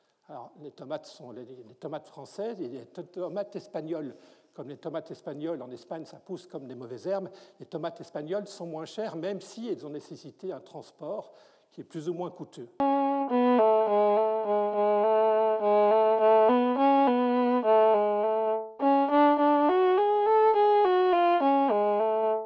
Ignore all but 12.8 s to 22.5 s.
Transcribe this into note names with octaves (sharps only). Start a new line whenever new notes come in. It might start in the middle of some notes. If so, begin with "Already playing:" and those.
Already playing: C#4
B3
A3
G#3
A3
G#3
G#3
A3
G#3
A3
A3
B3
C#4
B3
A3
G#3
A3
C#4
D4
D4
F#4
G#4
A4
G#4
F#4
F4
C#4
G#3
A3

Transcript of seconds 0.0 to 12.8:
Alors, les tomates sont les, tomates françaises et les tomates espagnoles comme les tomates espagnoles en Espagne, ça pousse comme des mauvaises herbes, les tomates espagnoles sont moins chères, même si elles ont nécessité un transport qui est plus ou moins coûteux.